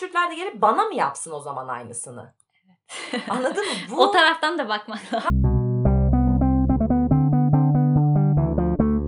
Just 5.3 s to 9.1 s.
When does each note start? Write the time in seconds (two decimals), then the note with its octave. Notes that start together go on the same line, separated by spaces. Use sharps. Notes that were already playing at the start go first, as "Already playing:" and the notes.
Already playing: C2 G3
5.44 B2
5.85 C2 G3
6.13 B3
6.27 C2
6.41 C4
6.69 D2 C4
6.80 A3
6.90 B3
7.11 D3 C4
7.33 B3
7.52 D3 C4
7.75 B3
7.95 D3
8.15 G3
8.37 D2 E3
8.58 F3
8.79 D2 A3